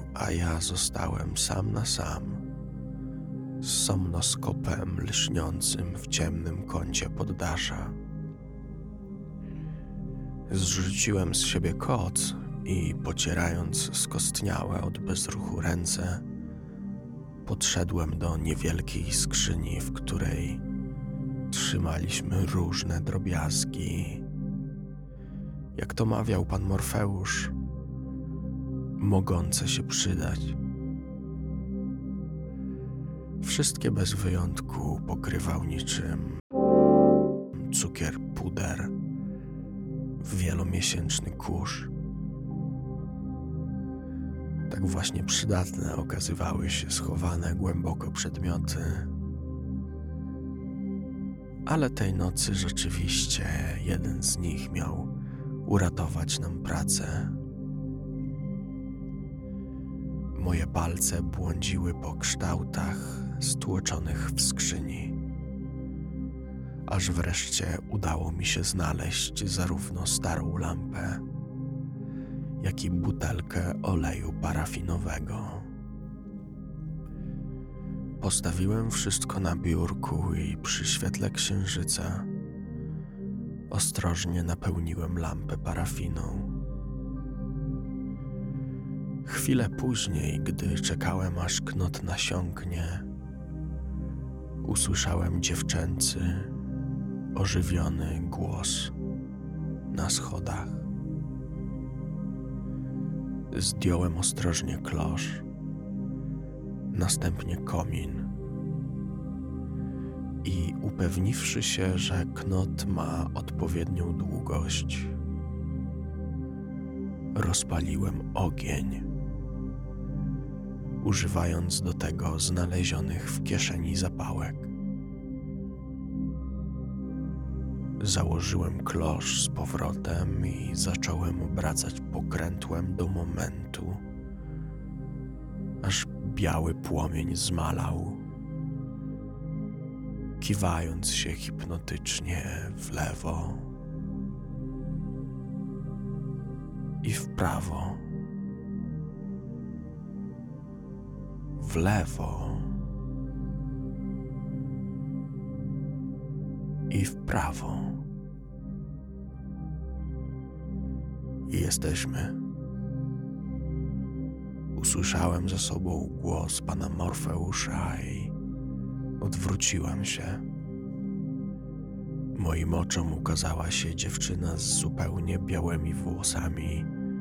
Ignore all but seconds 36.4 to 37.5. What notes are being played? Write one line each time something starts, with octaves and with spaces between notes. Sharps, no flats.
D2 G3 C4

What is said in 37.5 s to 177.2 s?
cukier puder wielomiesięczny kurz. Tak właśnie przydatne okazywały się schowane głęboko przedmioty. Ale tej nocy rzeczywiście jeden z nich miał uratować nam pracę. Moje palce błądziły po kształtach stłoczonych w skrzyni, aż wreszcie udało mi się znaleźć zarówno starą lampę, jak i butelkę oleju parafinowego. Postawiłem wszystko na biurku i przy świetle księżyca ostrożnie napełniłem lampę parafiną. Chwilę później, gdy czekałem aż knot nasiąknie, usłyszałem dziewczęcy, ożywiony głos na schodach. Zdjąłem ostrożnie klosz, następnie komin i upewniwszy się, że knot ma odpowiednią długość, rozpaliłem ogień używając do tego znalezionych w kieszeni zapałek. Założyłem klosz z powrotem i zacząłem obracać pokrętłem do momentu, aż biały płomień zmalał, kiwając się hipnotycznie w lewo i w prawo. w lewo i w prawo. I jesteśmy. Usłyszałem za sobą głos pana Morfeusza i odwróciłem się. Moim oczom ukazała się dziewczyna z zupełnie białymi włosami